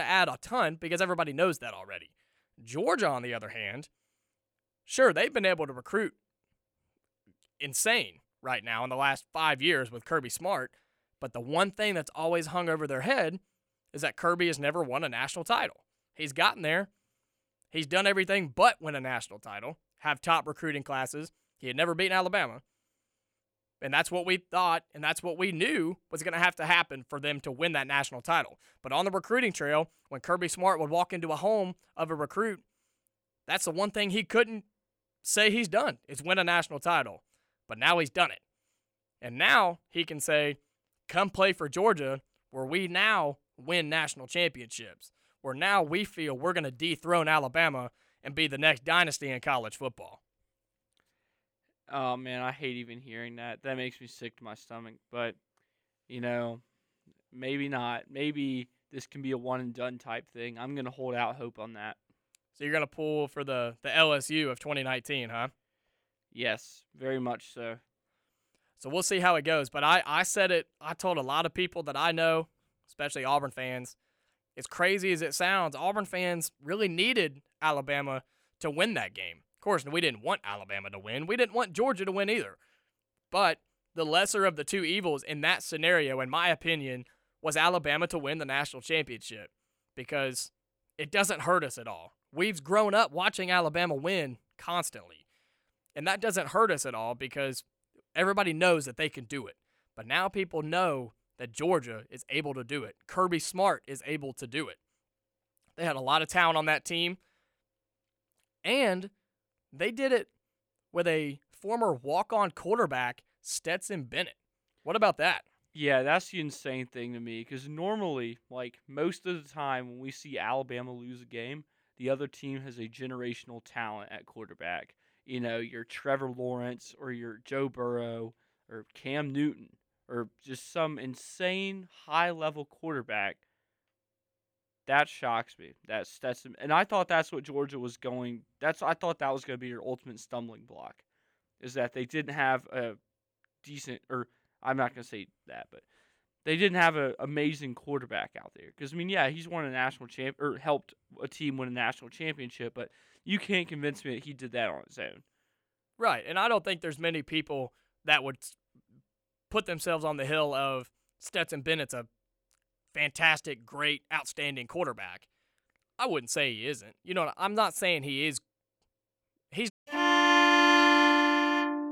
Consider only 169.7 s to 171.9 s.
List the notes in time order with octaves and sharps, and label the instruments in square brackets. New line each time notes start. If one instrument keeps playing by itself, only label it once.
[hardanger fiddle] D4 F4